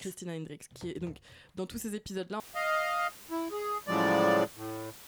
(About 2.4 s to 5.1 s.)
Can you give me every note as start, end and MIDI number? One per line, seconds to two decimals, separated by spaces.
2.55 3.07 75
2.55 3.07 77
3.31 3.48 64
3.52 3.78 68
3.87 4.43 45
3.87 4.43 49
3.87 4.43 53
3.87 4.43 54
3.87 4.43 56
3.87 4.43 74
4.56 4.89 45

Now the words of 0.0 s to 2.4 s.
Christina Hendricks, qui est donc dans tous ces épisodes-là.